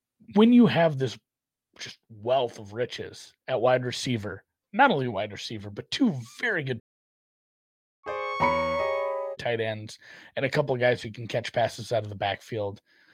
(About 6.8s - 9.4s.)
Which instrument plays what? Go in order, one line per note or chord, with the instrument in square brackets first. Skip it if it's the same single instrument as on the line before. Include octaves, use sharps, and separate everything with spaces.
[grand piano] G#4 C5 D5 [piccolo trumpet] C#6
[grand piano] E2 [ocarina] C#5 [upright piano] A#5 B5 C#7
[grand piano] G4 G#4 D#5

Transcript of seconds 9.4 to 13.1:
tight ends and a couple of guys who can catch passes out of the backfield,